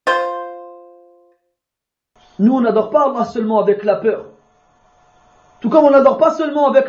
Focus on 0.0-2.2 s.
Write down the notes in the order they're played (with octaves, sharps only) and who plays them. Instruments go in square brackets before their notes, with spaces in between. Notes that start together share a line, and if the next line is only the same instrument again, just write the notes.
[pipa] F4 C5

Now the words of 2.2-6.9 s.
nous, on n'adore pas Allah seulement avec la peur. Tout comme on n'adore pas seulement avec